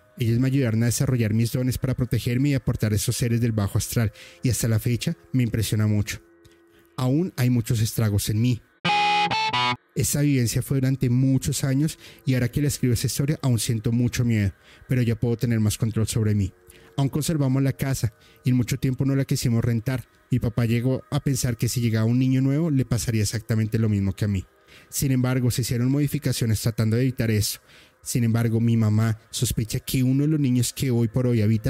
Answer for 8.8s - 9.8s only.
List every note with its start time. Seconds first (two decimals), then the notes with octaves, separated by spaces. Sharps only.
8.85 F3 G#4
9.31 C2 A4
9.53 B2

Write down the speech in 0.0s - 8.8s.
Ellos me ayudaron a desarrollar mis dones para protegerme y aportar a esos seres del bajo astral, y hasta la fecha me impresiona mucho. Aún hay muchos estragos en mí.